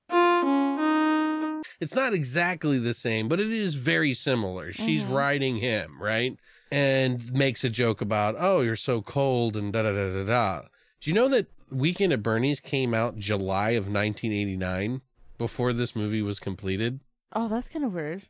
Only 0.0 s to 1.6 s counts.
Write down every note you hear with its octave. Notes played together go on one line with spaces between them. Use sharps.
F4
C#4
D#4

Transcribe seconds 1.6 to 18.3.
It's not exactly the same, but it is very similar. She's Mm-hmm. riding him, right? And makes a joke about, oh, you're so cold and da da da da da. Do you know that Weekend at Bernie's came out July of 1989 before this movie was completed? oh, that's kind of weird.